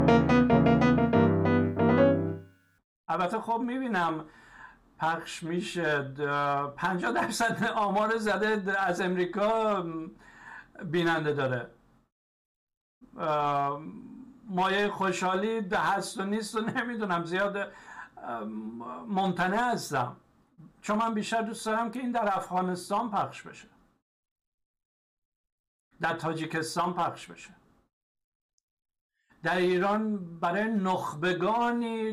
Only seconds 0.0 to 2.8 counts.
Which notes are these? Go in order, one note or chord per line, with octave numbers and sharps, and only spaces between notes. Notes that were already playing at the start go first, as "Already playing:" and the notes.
Already playing: D#2 C#3 E3
A#3
B3
D#2 C#3 E3 A#3
A#3
B3
A#3
G2 E3 A#3
B3
G2 E3 A#3
B3
C#4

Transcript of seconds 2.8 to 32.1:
البته خب می‌بینم پخش میشه. پنجاه درصد آمار زده از امریکا بیننده داره. مایه خوشحالی هست و نیست و نمی‌دونم. زیاد ممتنع هستم. چون من بیشتر دوست دارم که این در افغانستان پخش بشه. در تاجیکستان پخش بشه. در ایران برای نخبگانی